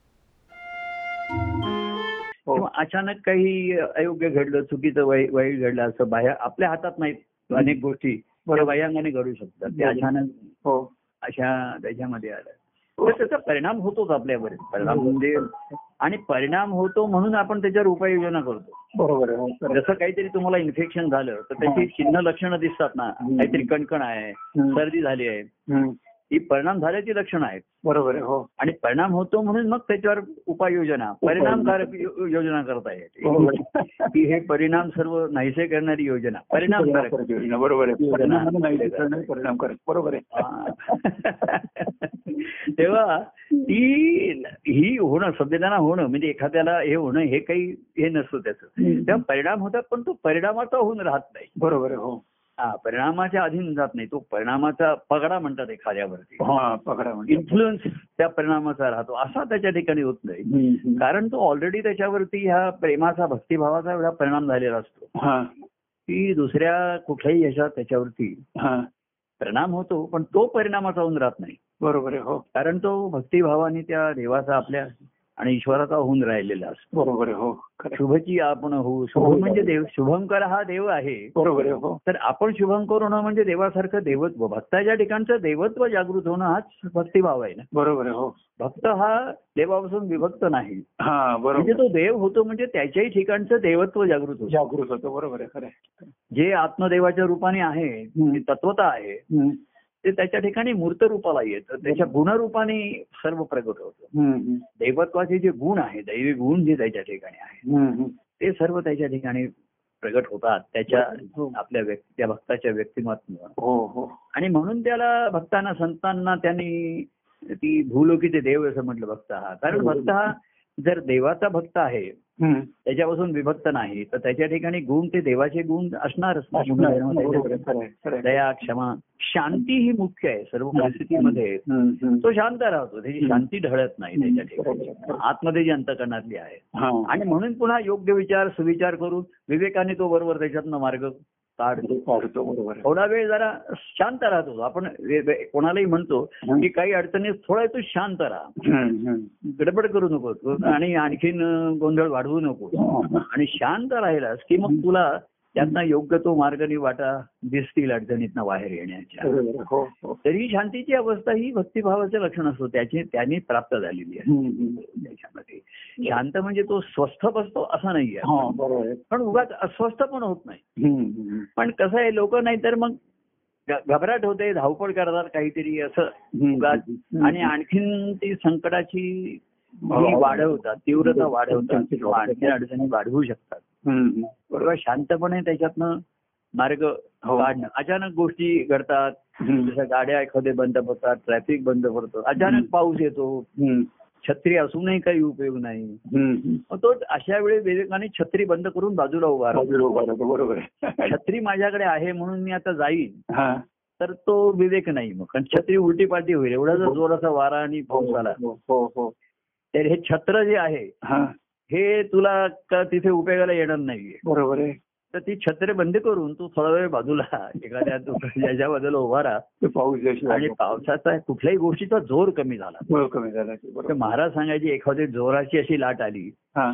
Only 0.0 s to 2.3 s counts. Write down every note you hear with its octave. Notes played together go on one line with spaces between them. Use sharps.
F5
F2 A2 D#4
G#3 F4 C6
A4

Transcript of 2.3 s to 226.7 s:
किंवा अचानक काही अयोग्य घडलं चुकीचं वाई- वाईट घडलं असं बाहेर आपल्या हातात नाहीत अनेक गोष्टी. बाह्यांगाने घडू शकतात ते. अचानक हो अशा त्याच्यामध्ये आलं तर त्याचा परिणाम होतोच आपल्यावर परिणाम म्हणजे आणि परिणाम होतो म्हणून आपण त्याच्यावर उपाययोजना करतो बरोबर. जसं काहीतरी तुम्हाला इन्फेक्शन झालं तर त्याची चिन्ह लक्षणं दिसतात ना. काहीतरी कणकण आहे. सर्दी झाली आहे. ही परिणाम झाल्याची लक्षणं आहेत. बरोबर आहे हो. आणि परिणाम होतो म्हणून मग त्याच्यावर उपाययोजना परिणामकारक योजना करता येते आहे. की हे परिणाम सर्व नाहीसे करणारी योजना परिणामकारक योजना, बरोबर आहे. परिणाम नाही ते करणार, परिणाम करत बरोबर आहे. हा. तेव्हा ती ही होणं संवेदना होणं म्हणजे एखाद्याला हे होणं हे काही हे नसतं त्याचं. तेव्हा परिणाम होतात पण तो परिणामाचा होऊन राहत नाही. बरोबर आहे हो हा. परिणामाच्या अधीन जात नाही. तो परिणामाचा पगडा म्हणतात एखाद्यावरती. हा म्हणजे इन्फ्लुएन्स त्या परिणामाचा राहतो. असा त्याच्या ठिकाणी होत नाही. कारण तो ऑलरेडी त्याच्यावरती ह्या प्रेमाचा भक्तिभावाचा एवढा परिणाम झालेला असतो. की दुसऱ्या कुठल्याही यशात त्याच्यावरती हा. परिणाम होतो पण तो परिणामाचा होऊन राहत नाही. बरोबर आहे हो. कारण तो भक्तिभावाने त्या देवाचा आपल्या आणि ईश्वराचा होऊन राहिलेला असतो. बरोबर हो. शुभची आपण होऊ. शुभ म्हणजे देव शुभंकर हा देव आहे. बरोबर हो. तर आपण शुभंकर होणं म्हणजे देवासारखं देवत्व भक्ताच्या ठिकाणचं देवत्व जागृत होणं हाच भक्तिभाव आहे ना. बरोबर हो. भक्त हा देवापासून विभक्त नाही. हा म्हणजे तो देव होतो म्हणजे त्याच्याही ठिकाणचं देवत्व जागृत होतं. जागृत होतो बरोबर आहे खरं. जे आत्मदेवाच्या रूपाने आहे तत्वता आहे. ते त्याच्या ठिकाणी मूर्त रूपाला येतं. त्याच्या गुणरूपाने सर्व प्रगट होतं. दैवत्वाचे जे गुण आहे दैवी गुण जे त्याच्या ठिकाणी आहे. ते सर्व त्याच्या ठिकाणी प्रगट होतात. त्याच्या हो. आपल्या त्या भक्ताच्या व्यक्तिमत्व हो हो. आणि म्हणून त्याला भक्तांना संतांना त्यांनी ती भूलोकीचे देव असं म्हटलं भक्त हा. कारण भक्त हा जर देवाचा भक्त आहे. त्याच्यापासून विभक्त नाही तर त्याच्या ठिकाणी गुण ते देवाचे गुण असणारच. दया क्षमा शांती ही मुख्य आहे. सर्व परिस्थितीमध्ये. तो शांत राहतो. त्याची शांती ढळत नाही त्याच्या ठिकाणी. आतमध्ये जी अंतकरणातली आहे. आणि म्हणून पुन्हा योग्य विचार सुविचार करून विवेकाने तो बरोबर त्याच्यातनं मार्ग काढतो. बरोबर. थोडा वेळ जरा शांत राहतो. आपण कोणालाही म्हणतो की काही अडचणीत थोडा तू शांत राहा. गडबड करू नको आणि आणखीन गोंधळ वाढवू नको हा. आणि शांत राहिलास की मग तुला त्यांना योग्य तो मार्गाने वाटा दिसतील अडचणीतनं बाहेर येण्याच्या आहे. हो हो तरी शांतीची अवस्था ही भक्तिभावाचं लक्षण असतो त्याची त्यांनी प्राप्त झालेली आहे. त्याच्यामध्ये शांत म्हणजे तो स्वस्थ बसतो असं नाहीये हा बरोबर आहे पण उगाच अस्वस्थ पण होत नाही. पण कसं आहे लोक नाही तर मग घबराट होते धावपळ करतात काहीतरी असं. उगाच. आणि आणखीन ती संकटाची हो. ही वाढवतात तीव्रता वाढवतात आणखी अडचणी वाढवू शकतात. बरोबर. शांतपणे त्याच्यातनं मार्ग हो. काढणं. अचानक गोष्टी घडतात. जसं गाड्या एखाद्या बंद पडतात ट्रॅफिक बंद पडतो. अचानक पाऊस येतो. छत्री असूनही काही उपयोग नाही. तो अशा वेळी विवेकाने छत्री बंद करून बाजूला उभा बरोबर छत्री माझ्याकडे आहे म्हणून मी आता जाईन. हा. तर तो विवेक नाही मग. कारण छत्री उलटी पालटी होईल. एवढा जर जोराचा वारा आणि पाऊस आला. हो हो हो. तर हे छत्र जे आहे हा तुला का तिथे उपयोगाला येणार नाहीये? बरोबर आहे. तर ती छत्रे बंद करून तू थोडा वेळ बाजूला एखाद्या ज्याच्या बाजूला उभा राहा. ते पाऊस आणि पावसाचा कुठल्याही गोष्टीचा जोर कमी झाला. कमी झाला महाराज सांगायची एखादी जोराची अशी लाट आली